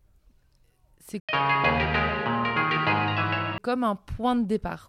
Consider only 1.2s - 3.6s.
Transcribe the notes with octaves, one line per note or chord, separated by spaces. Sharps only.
D#5
C#3 A#4 C#5
G#4
D#2 G#4 B4
G4 A#4
G#3 G4 A#4
A#2
A#4
D#3 G#4
G4 A#4
G#2 G#4 B4
A#5
E3 E5 G#5
C#5 E5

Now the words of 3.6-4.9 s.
comme un point de départ,